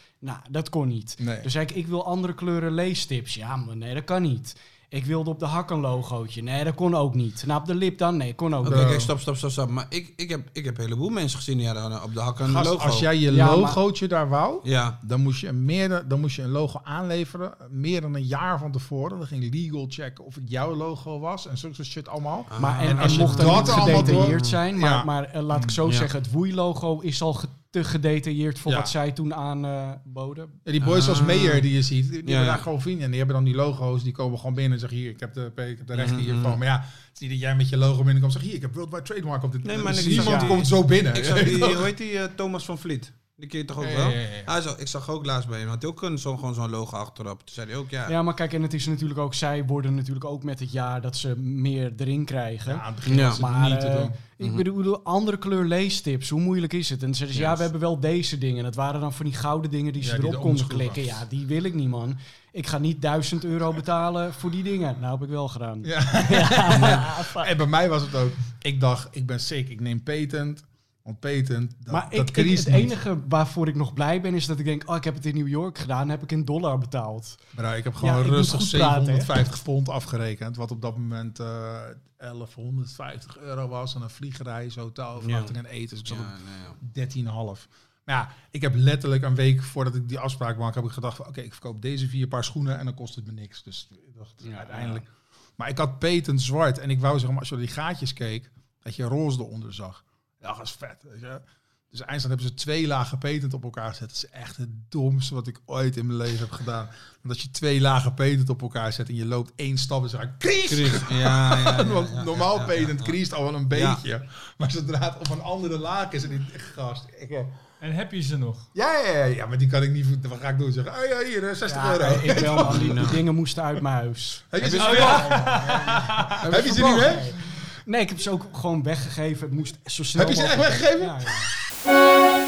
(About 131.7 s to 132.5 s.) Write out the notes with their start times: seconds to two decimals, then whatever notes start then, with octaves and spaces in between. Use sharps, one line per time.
131.87 C#4 F#4 F#5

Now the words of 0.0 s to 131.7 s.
Nou, dat kon niet. Nee. Dus zei ik, ik wil andere kleuren leestips. Ja, maar nee, dat kan niet. Ik wilde op de hak een logootje. Nee, dat kon ook niet. Nou, op de lip dan? Nee, kon ook Oké, stop, stop, stop, stop. Maar ik, ik, heb, ik heb een heleboel mensen gezien die hadden op de hakken een Gast, logo. als jij je Ja, maar- logootje daar wou, Ja, dan moest, je een meer, dan moest je een logo aanleveren. Meer dan een jaar van tevoren. Dan ging legal checken of het jouw logo was. En zulke shit allemaal. Maar en, En en, als je mocht dat gedetailleerd door- zijn. Maar, Ja. maar eh, laat ik zo Ja. zeggen, het Woei-logo is al ge- te gedetailleerd voor Ja. wat zij toen aanboden. Ja, die boys als Ah. Meyer die je ziet, die Ja, hebben daar gewoon vrienden. En die hebben dan die logo's, die komen gewoon binnen en zeggen hier, ik heb de, ik heb de rechten Mhm. hiervan. Maar ja, het is niet dat jij met je logo binnenkomt en zegt hier, ik heb Worldwide Trademark op dit. Nee, maar niemand ja. komt zo binnen. ik zag die, hoe heet die, eh, Thomas van Vliet? Die je toch ook Ja, wel? ja, ja, ja. Hij zag, ik zag ook laatst bij hem, had hij ook een, zo, gewoon zo'n logo achterop. Toen zei hij ook, ja. Ja, maar kijk, en het is natuurlijk ook, zij worden natuurlijk ook met het jaar dat ze meer erin krijgen. Ja, aan het begin Ja. was het maar niet te eh, doen. ik Mhm. bedoel, andere kleur leestips, hoe moeilijk is het? En dan zeiden ze, ja, we hebben wel deze dingen. Dat waren dan van die gouden dingen die ze die erop de konden klikken. Ja, die wil ik niet, man. Ik ga niet 1000 euro betalen voor die dingen. Nou, heb ik wel gedaan. Ja. en bij mij was het ook, ik dacht, ik ben sick, ik neem patent. Want patent, dat, maar dat ik, ik, het niet. enige waarvoor ik nog blij ben, is dat ik denk, oh, ik heb het in New York gedaan, heb ik in dollar betaald. Maar ik heb gewoon Ja, rustig goed praten, hè. 750 pond afgerekend. Wat op dat moment eh 1150 euro was. En een vliegreis, hotel, verwachting en eten. Dus ik zat Ja, op nee, ja. 13,5. Maar ja, ik heb letterlijk een week voordat ik die afspraak maak, heb ik gedacht van oké, ik verkoop deze vier paar schoenen en dan kost het me niks. Dus ik dacht Ja, uiteindelijk. Maar ik had patent zwart en ik wou zeggen, maar als je door die gaatjes keek, dat je roze eronder zag. Ja, dat is vet. Weet je? Dus eindstand hebben ze twee lagen patent op elkaar gezet. Dat is echt het domste wat ik ooit in mijn leven heb gedaan. Want als je twee lagen patent op elkaar zet en je loopt één stap en zegt, kriest! Chris, ja, ja, ja, Want ja, normaal ja, patent ja. kriest al wel een Ja. beetje. Maar zodra het op een andere laag is en die gast. Ik, eh, En heb je ze nog? ja, ja, ja, ja, maar die kan ik niet voeten. Wat ga ik doen? Zeggen, oh ja, hier, eh, 60 Ja, euro. ik wel. Die, die dingen moesten uit mijn huis. Heb je ze Oh? Heb je ze niet weg? Nee, ik heb ze ook gewoon weggegeven. Het moest zo snel Heb je ze echt mogelijk- weggegeven? Ja, ja.